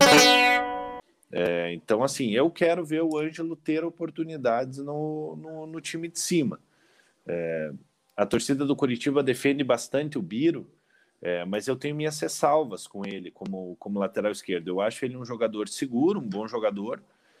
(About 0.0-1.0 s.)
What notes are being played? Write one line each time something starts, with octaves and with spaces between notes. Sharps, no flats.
C#4
B3
D3
B3